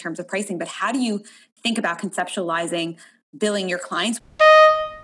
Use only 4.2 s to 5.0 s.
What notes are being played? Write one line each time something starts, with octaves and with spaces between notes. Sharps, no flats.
D#5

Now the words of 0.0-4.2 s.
terms of pricing, but how do you think about conceptualizing billing your clients